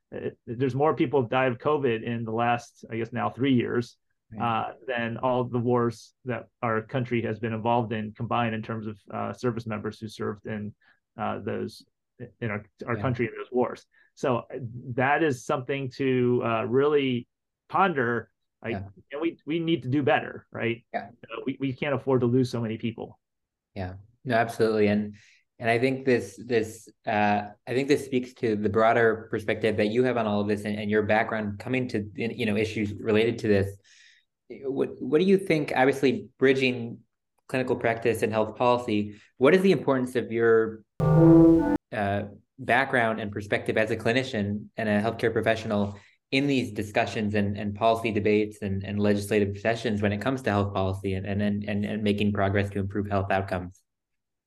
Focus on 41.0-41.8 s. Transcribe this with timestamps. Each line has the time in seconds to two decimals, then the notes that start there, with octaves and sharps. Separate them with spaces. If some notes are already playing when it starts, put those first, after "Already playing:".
Already playing: D2 C3 D#3
41.16 E3
41.58 E3 G#3 B3 D4